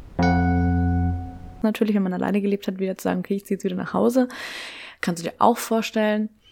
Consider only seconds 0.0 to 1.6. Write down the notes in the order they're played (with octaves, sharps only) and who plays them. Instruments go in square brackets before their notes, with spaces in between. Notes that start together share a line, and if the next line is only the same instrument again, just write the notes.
[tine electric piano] F2 F#5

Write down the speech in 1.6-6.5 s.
natürlich, wenn man alleine gelebt hat, wieder zu sagen, okay, ich ziehe jetzt wieder nach Hause. Kannst du dir auch vorstellen.